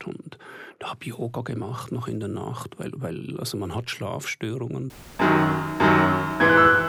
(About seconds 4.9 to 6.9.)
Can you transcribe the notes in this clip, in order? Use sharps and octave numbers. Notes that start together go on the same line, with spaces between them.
F#2 D#3 F#3
F#2 D#3 F#3
G#2 E3 G#6
F#6
E6
F#6